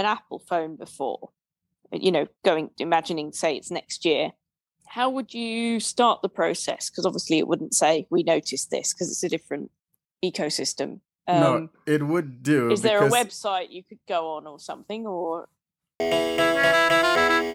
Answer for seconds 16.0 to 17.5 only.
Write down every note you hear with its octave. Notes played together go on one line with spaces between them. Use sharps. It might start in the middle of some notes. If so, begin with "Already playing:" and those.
Already playing: E2
E3
E3 E4
C#4
E3
E4
E3 E4
F4
E2 E4
E4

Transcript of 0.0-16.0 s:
an Apple phone before, you know, going imagining say it's next year, how would you start the process? Because obviously it wouldn't say we noticed this because it's a different ecosystem. Um, no, it would do. is there a website you could go on or something? Or